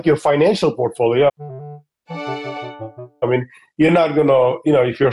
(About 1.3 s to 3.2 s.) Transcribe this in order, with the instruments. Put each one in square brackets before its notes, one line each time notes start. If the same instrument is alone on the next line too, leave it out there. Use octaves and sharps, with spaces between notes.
[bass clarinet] D3
C3
D3
[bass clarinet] E3 [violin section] D4 A4 D5 F#5 A5
[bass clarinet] C3
C3
B2
A2
B2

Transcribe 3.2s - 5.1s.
i mean you're not going to you know if you're